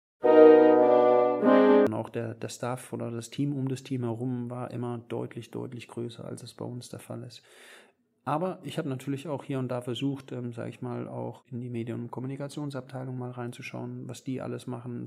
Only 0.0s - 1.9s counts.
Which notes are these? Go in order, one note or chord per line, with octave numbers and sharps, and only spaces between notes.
B2 D#4 A#4
D4
G#3 C4 D4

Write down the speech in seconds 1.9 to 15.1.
Und auch der, der Staff oder das Team um das Team herum war immer deutlich, deutlich größer, als es bei uns der Fall ist. Aber ich habe natürlich auch hier und da versucht, ähm, sage ich mal, auch in die Medien- und Kommunikationsabteilung mal reinzuschauen, was die alles machen.